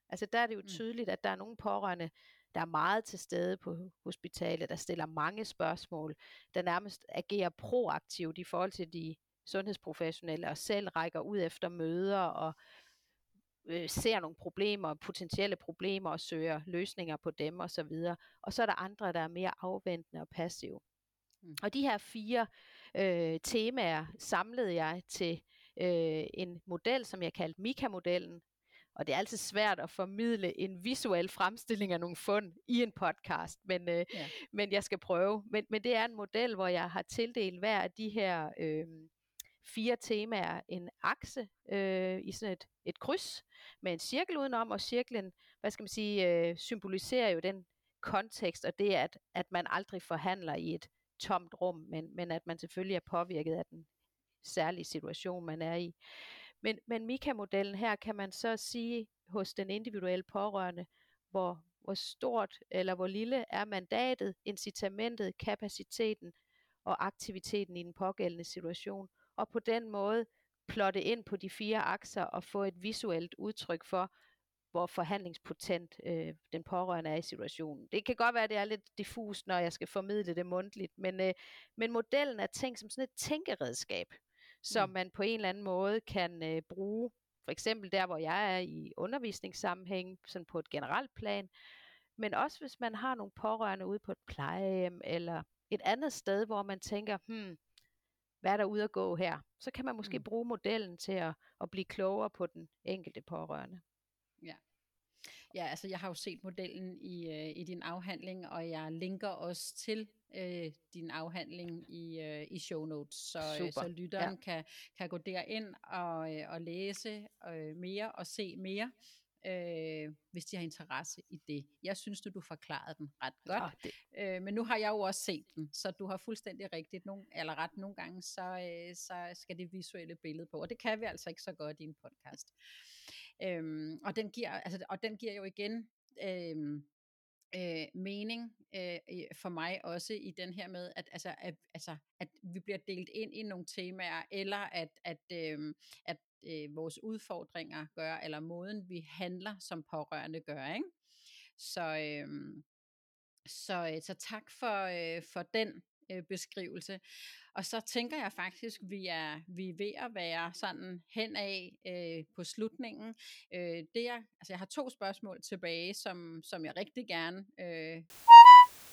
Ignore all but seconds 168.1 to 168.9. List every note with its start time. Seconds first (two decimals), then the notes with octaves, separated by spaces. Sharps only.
168.29 A#5
168.44 B5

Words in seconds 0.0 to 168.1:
Altså der er det jo mm. tydeligt, at der er nogle pårørende, der er meget til stede på hospitalet, der stiller mange spørgsmål, der nærmest agerer proaktivt i forhold til de sundhedsprofessionelle og selv rækker ud efter møder og øh, ser nogle problemer, potentielle problemer og søger løsninger på dem osv. Og, og så er der andre, der er mere afventende og passive. Mm. Og de her fire øh, temaer samlede jeg til øh, en model, som jeg kaldte Mika-modellen, og det er altid svært at formidle en visuel fremstilling af nogle fund i en podcast, men, øh, ja. men jeg skal prøve. Men, men det er en model, hvor jeg har tildelt hver af de her øh, fire temaer en akse øh, i sådan et, et kryds med en cirkel udenom, og cirklen, hvad skal man sige, øh, symboliserer jo den kontekst, og det at, at man aldrig forhandler i et tomt rum, men, men at man selvfølgelig er påvirket af den særlige situation, man er i. Men, men Mika-modellen her kan man så sige hos den individuelle pårørende, hvor, hvor stort eller hvor lille er mandatet, incitamentet, kapaciteten og aktiviteten i den pågældende situation. Og på den måde plotte ind på de fire akser og få et visuelt udtryk for, hvor forhandlingspotent øh, den pårørende er i situationen. Det kan godt være, at det er lidt diffust, når jeg skal formidle det mundtligt, men, øh, men modellen er tænkt som sådan et tænkeredskab som mm. man på en eller anden måde kan øh, bruge, for eksempel der, hvor jeg er i undervisningssammenhæng, sådan på et generelt plan, men også hvis man har nogle pårørende ude på et plejehjem, eller et andet sted, hvor man tænker, hmm, hvad er der ude at gå her? Så kan man måske mm. bruge modellen til at, at blive klogere på den enkelte pårørende. Ja. Altså jeg har jo set modellen i, øh, i din afhandling, og jeg linker også til øh, din afhandling i, øh, i show notes, så, øh, så lytteren ja. kan, kan gå derind og, øh, og læse øh, mere og se mere, øh, hvis de har interesse i det. Jeg synes du, du forklarede den ret godt, ja, det. øh, men nu har jeg jo også set den, så du har fuldstændig rigtigt, nogle, eller ret nogle gange, så, øh, så skal det visuelle billede på, og det kan vi altså ikke så godt i en podcast. Øhm, og, den giver, altså, og den giver jo igen... øhm, øh, mening øh, for mig også i den her med, at, altså, at, altså, at vi bliver delt ind i nogle temaer, eller at, at, øh, at øh, vores udfordringer gør, eller måden vi handler som pårørende gør. Ikke? Så, øhm, øh, så, så tak for, øh, for den øh, beskrivelse. Og så tænker jeg faktisk, vi er vi er ved at være sådan hen af øh, på slutningen. Øh, det er, altså jeg har to spørgsmål tilbage, som, som jeg rigtig gerne øh,